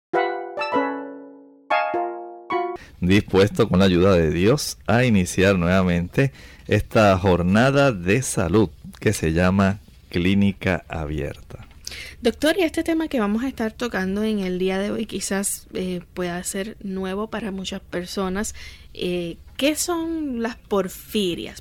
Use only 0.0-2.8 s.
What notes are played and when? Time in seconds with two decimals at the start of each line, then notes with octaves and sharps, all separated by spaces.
0.13 F4 G4 B4 E5 F#5
0.57 D5 A5 E6
0.72 C#4 A4 B4 E5 B5
1.70 D#5 F5 G#5 A5 C#6
1.94 F4 A#4
2.50 F4 F#4 B5 C#6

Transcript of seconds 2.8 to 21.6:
dispuesto con la ayuda de Dios a iniciar nuevamente esta jornada de salud que se llama Clínica Abierta. Doctor, y este tema que vamos a estar tocando en el día de hoy quizás eh, pueda ser nuevo para muchas personas. Eh, ¿Qué son las porfirias?